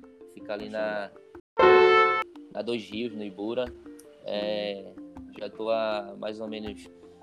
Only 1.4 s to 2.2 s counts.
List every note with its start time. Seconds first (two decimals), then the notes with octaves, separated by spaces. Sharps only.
1.59 F#4 A4 C5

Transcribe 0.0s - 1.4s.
Fica ali na,